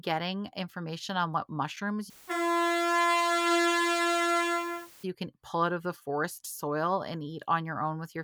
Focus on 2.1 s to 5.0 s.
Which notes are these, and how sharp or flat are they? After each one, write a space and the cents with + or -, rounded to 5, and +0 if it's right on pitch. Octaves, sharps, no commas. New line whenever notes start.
F4 -35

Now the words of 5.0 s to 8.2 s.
you can pull out of the forest soil and eat on your own with your